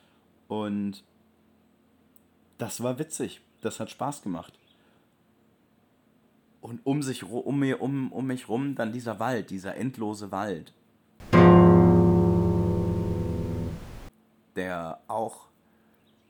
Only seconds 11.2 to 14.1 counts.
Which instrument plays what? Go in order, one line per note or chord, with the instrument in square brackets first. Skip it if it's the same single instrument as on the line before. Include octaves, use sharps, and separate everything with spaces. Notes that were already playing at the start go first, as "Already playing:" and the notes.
[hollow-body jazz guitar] E2 G#2 B2 F3